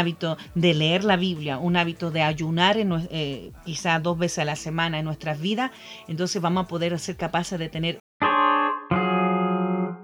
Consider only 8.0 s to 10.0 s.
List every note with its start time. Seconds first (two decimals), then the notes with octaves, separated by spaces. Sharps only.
8.22 D4 G#4 C5 C#5
8.91 F3 F#3 G#4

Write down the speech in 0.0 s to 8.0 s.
hábito de leer la Biblia, un hábito de ayunar en, eh, quizás dos veces a la semana en nuestras vidas, entonces vamos a poder ser capaces de tener